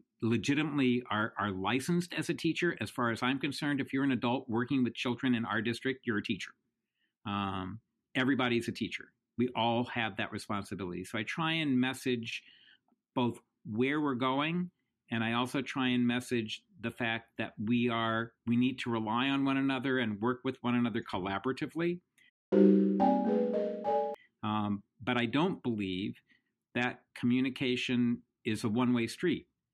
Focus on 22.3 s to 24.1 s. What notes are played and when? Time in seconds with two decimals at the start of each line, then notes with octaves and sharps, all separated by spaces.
22.52 G3 D#4 F#4 G4 A#4 C5
23.00 A#3 C4 D5 G5 G#5
23.25 A3 G#4 B4
23.53 G#4 A#4 D#5
23.84 A4 D5 G#5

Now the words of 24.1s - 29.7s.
Um, but I don't believe that communication is a one way street.